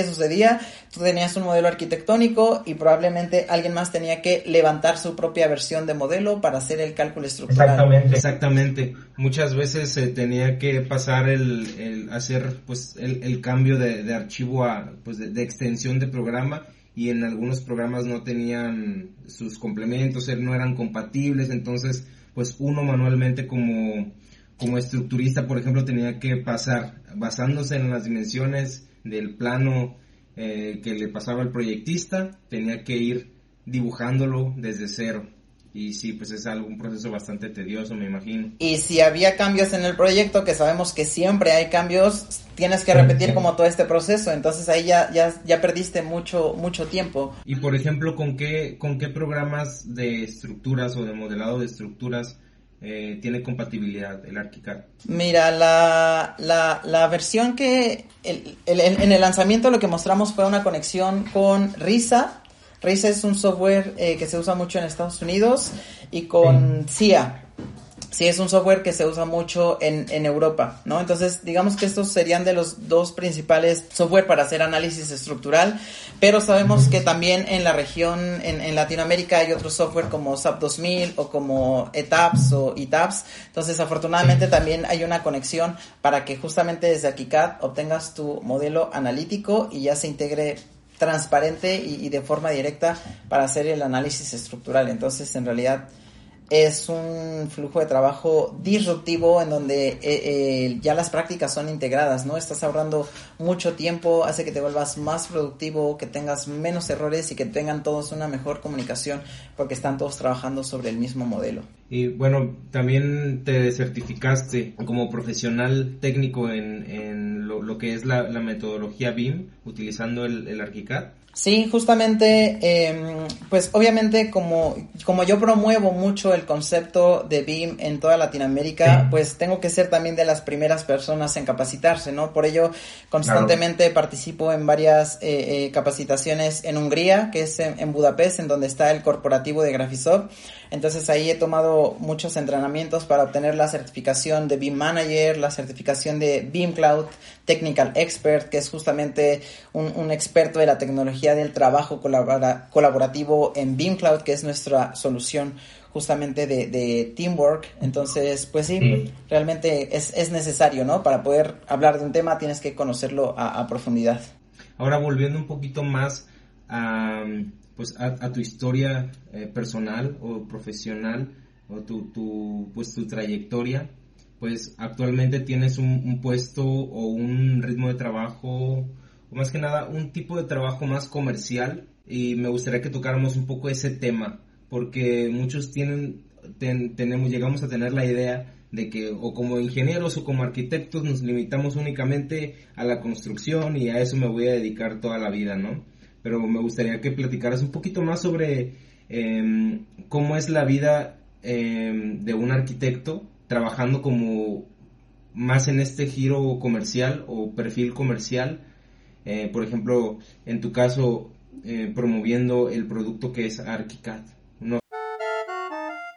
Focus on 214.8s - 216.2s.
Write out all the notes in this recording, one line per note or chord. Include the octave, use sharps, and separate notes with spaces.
A4 F#5
A4 E5 F5 F6
F#4 F5 F#6
D#4 A5
F5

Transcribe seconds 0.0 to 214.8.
sucedía? Tú tenías un modelo arquitectónico y probablemente alguien más tenía que levantar su propia versión de modelo para hacer el cálculo estructural. Exactamente. Exactamente. Muchas veces se eh, tenía que pasar el, el hacer, pues, el, el cambio de, de, archivo a, pues, de, de extensión de programa y en algunos programas no tenían sus complementos, no eran compatibles, entonces, pues, uno manualmente como como estructurista, por ejemplo, tenía que pasar, basándose en las dimensiones del plano eh, que le pasaba al proyectista, tenía que ir dibujándolo desde cero. Y sí, pues es algo, un proceso bastante tedioso, me imagino. Y si había cambios en el proyecto, que sabemos que siempre hay cambios, tienes que repetir como todo este proceso, entonces ahí ya, ya, ya perdiste mucho, mucho tiempo. Y por ejemplo, ¿con qué, ¿con qué programas de estructuras o de modelado de estructuras eh, tiene compatibilidad el ArchiCAD? Mira, la, la, la versión que el, el, el, en el lanzamiento lo que mostramos fue una conexión con RISA. RISA es un software eh, que se usa mucho en Estados Unidos y con CIA. Sí, es un software que se usa mucho en, en Europa, ¿no? Entonces, digamos que estos serían de los dos principales software para hacer análisis estructural, pero sabemos que también en la región, en, en Latinoamérica hay otros software como SAP 2000 o como ETAPS o ETAPS. Entonces, afortunadamente también hay una conexión para que justamente desde AKiCAD obtengas tu modelo analítico y ya se integre transparente y, y de forma directa para hacer el análisis estructural. Entonces, en realidad, es un flujo de trabajo disruptivo en donde eh, eh, ya las prácticas son integradas, ¿no? Estás ahorrando mucho tiempo, hace que te vuelvas más productivo, que tengas menos errores y que tengan todos una mejor comunicación porque están todos trabajando sobre el mismo modelo. Y bueno, también te certificaste como profesional técnico en, lo, que es la, la, metodología BIM utilizando el, el ArchiCAD. Sí, justamente, eh, pues obviamente como, como yo promuevo mucho el concepto de BIM en toda Latinoamérica, sí. pues tengo que ser también de las primeras personas en capacitarse, ¿no? Por ello, constantemente claro. participo en varias eh, eh, capacitaciones en Hungría, que es en, en, Budapest, en donde está el corporativo de Graphisoft. Entonces ahí he tomado muchos entrenamientos para obtener la certificación de BIM Manager, la certificación de BIM Cloud Technical Expert, que es justamente un, un experto de la tecnología del trabajo colabora, colaborativo en BIM Cloud, que es nuestra solución justamente de, de teamwork. Entonces, pues sí, sí. realmente es, es, necesario, ¿no? Para poder hablar de un tema tienes que conocerlo a, a profundidad. Ahora, volviendo un poquito más a, pues a, a tu historia eh, personal o profesional, o tu, tu, pues tu trayectoria, pues actualmente tienes un, puesto o un ritmo de trabajo, o más que nada un tipo de trabajo más comercial, y me gustaría que tocáramos un poco ese tema, porque muchos tienen, ten, tenemos, llegamos a tener la idea de que o como ingenieros o como arquitectos nos limitamos únicamente a la construcción y a eso me voy a dedicar toda la vida, ¿no? Pero me gustaría que platicaras un poquito más sobre eh, cómo es la vida eh, de un arquitecto trabajando como más en este giro comercial o perfil comercial, eh, por ejemplo, en tu caso, eh, promoviendo el producto que es ArchiCAD. No